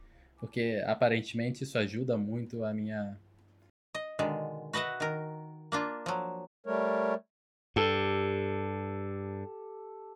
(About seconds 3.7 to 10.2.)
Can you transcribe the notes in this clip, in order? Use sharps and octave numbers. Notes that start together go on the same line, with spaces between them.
D#5
B2 D3 D#3 G#3
F#4 B4 D#5 E5 F#5
D#3 A#4
A#3 D4 F4
F3 F#3
G3 A3 A#4 C#5
G2 G4 A4 G5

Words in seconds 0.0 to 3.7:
porque aparentemente isso ajuda muito a minha